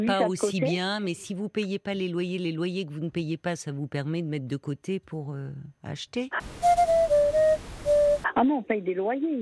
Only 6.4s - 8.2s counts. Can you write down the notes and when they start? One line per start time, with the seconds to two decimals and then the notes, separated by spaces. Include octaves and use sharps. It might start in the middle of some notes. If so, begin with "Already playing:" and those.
6.63 F5
6.77 F5
6.87 E5
7.09 D5
7.32 D#5
7.86 D5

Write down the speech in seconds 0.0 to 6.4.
pas aussi bien, mais si vous payez pas les loyers, les loyers que vous ne payez pas, ça vous permet de mettre de côté pour euh, acheter?